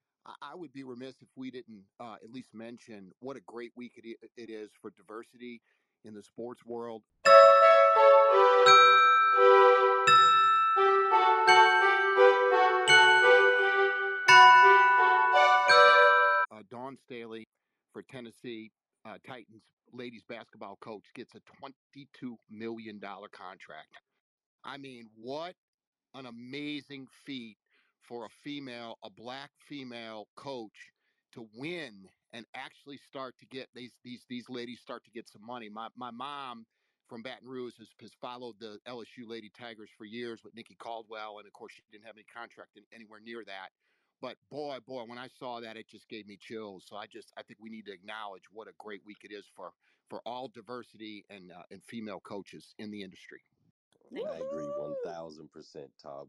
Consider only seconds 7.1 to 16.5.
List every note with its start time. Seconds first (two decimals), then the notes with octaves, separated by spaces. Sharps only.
7.25 C#5 E5 E6 A6 E7
7.61 C#5 E5
7.96 A4 C#5
8.31 G4 B4
8.66 E6 G6 D7
9.36 G4 B4
10.07 E6 A6 E7
10.77 G4
11.12 F#4 A4
11.47 F#4 A4 G6 C#7 F#7
11.82 G4
12.17 G4 B4
12.52 F#4 A4
12.87 F#4 A4 F#6 C#7 F#7
13.23 G4 B4
13.58 G4
14.28 F#4 B5 F#6 A6 C#7 E7
14.64 G4
14.98 F#4 A4
15.34 D5 F#5
15.68 B4 D5 E6 G6 D7